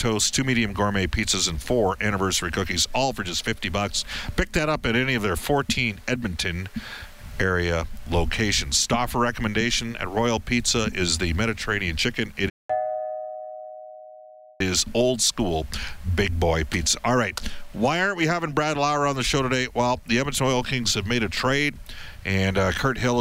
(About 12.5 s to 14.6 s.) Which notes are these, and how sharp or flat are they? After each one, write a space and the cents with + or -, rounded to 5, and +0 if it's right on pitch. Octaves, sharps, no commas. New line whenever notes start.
D#5 +0 F#5 +0